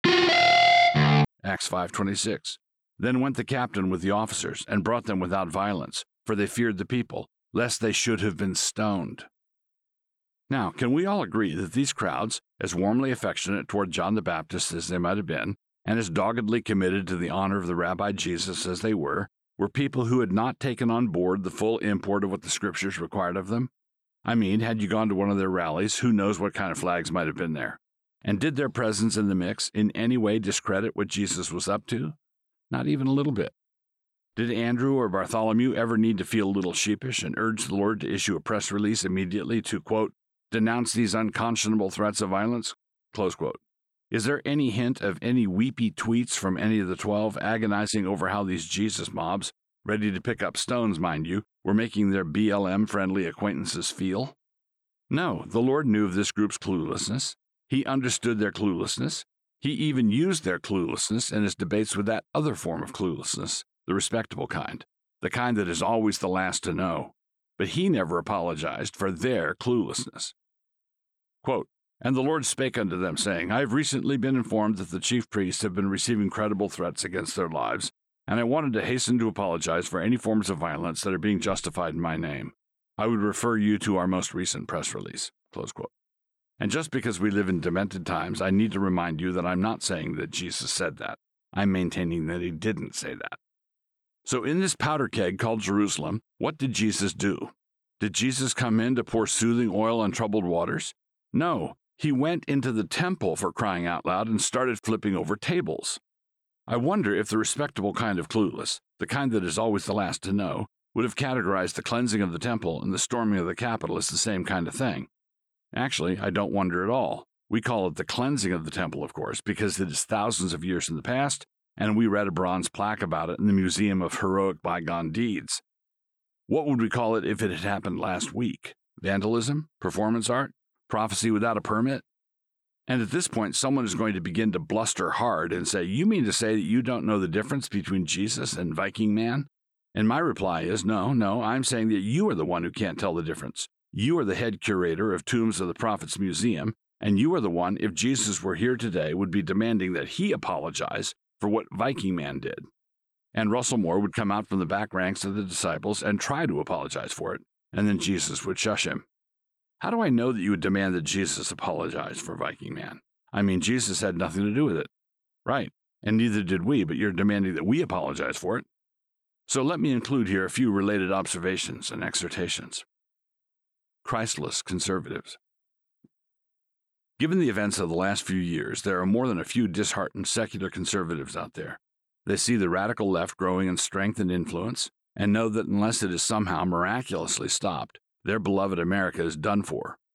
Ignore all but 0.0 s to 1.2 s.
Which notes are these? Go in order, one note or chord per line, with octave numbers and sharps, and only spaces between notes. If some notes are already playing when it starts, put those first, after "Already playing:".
F4 F#4
E5 F5
D2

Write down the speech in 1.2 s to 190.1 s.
Acts 5:26. Then went the captain with the officers and brought them without violence, for they feared the people, lest they should have been stoned. Now, can we all agree that these crowds, as warmly affectionate toward John the Baptist as they might have been, and as doggedly committed to the honor of the Rabbi Jesus as they were, were people who had not taken on board the full import of what the Scriptures required of them? I mean, had you gone to one of their rallies, who knows what kind of flags might have been there? And did their presence in the mix in any way discredit what Jesus was up to? Not even a little bit. Did Andrew or Bartholomew ever need to feel a little sheepish and urge the Lord to issue a press release immediately to, quote, denounce these unconscionable threats of violence? Close quote. Is there any hint of any weepy tweets from any of the twelve agonizing over how these Jesus mobs, ready to pick up stones, mind you, were making their BLM friendly acquaintances feel? No, the Lord knew of this group's cluelessness. He understood their cluelessness. He even used their cluelessness in his debates with that other form of cluelessness, the respectable kind, the kind that is always the last to know. But he never apologized for their cluelessness. Quote, and the Lord spake unto them, saying, I have recently been informed that the chief priests have been receiving credible threats against their lives, and I wanted to hasten to apologize for any forms of violence that are being justified in my name. I would refer you to our most recent press release. And just because we live in demented times, I need to remind you that I'm not saying that Jesus said that. I'm maintaining that he didn't say that. So, in this powder keg called Jerusalem, what did Jesus do? Did Jesus come in to pour soothing oil on troubled waters? No, he went into the temple for crying out loud and started flipping over tables. I wonder if the respectable kind of clueless, the kind that is always the last to know, would have categorized the cleansing of the temple and the storming of the Capitol as the same kind of thing. Actually, I don't wonder at all. We call it the cleansing of the temple, of course, because it is thousands of years in the past, and we read a bronze plaque about it in the Museum of Heroic Bygone Deeds. What would we call it if it had happened last week? Vandalism? Performance art? Prophecy without a permit? And at this point, someone is going to begin to bluster hard and say, You mean to say that you don't know the difference between Jesus and Viking Man? And my reply is, No, no, I'm saying that you are the one who can't tell the difference. You are the head curator of Tombs of the Prophets Museum, and you are the one, if Jesus were here today, would be demanding that he apologize for what Viking Man did. And Russell Moore would come out from the back ranks of the disciples and try to apologize for it, and then Jesus would shush him. How do I know that you would demand that Jesus apologize for Viking Man? I mean, Jesus had nothing to do with it. Right. And neither did we, but you're demanding that we apologize for it. So let me include here a few related observations and exhortations. Christless conservatives. Given the events of the last few years, there are more than a few disheartened secular conservatives out there. They see the radical left growing in strength and influence, and know that unless it is somehow miraculously stopped, their beloved America is done for.